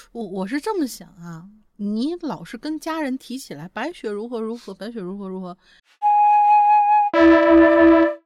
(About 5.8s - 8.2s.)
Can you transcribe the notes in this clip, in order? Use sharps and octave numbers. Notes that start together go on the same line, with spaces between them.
G#5
E4 D5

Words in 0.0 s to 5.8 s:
我我是这么想啊，你老是跟家人提起来白雪如何如何， 白雪如何如何，